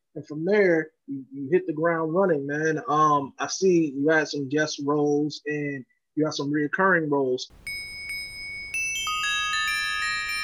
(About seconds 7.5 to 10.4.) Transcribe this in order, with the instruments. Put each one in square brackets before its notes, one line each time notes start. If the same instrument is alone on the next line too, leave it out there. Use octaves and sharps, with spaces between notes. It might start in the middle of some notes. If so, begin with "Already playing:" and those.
[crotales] C#7
C#7
E7
G7
D#6
G#6
A6
D7
A#6
D7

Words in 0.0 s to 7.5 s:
And from there you, you hit the ground running man. Um i see you had some guest roles and you had some reoccurring roles.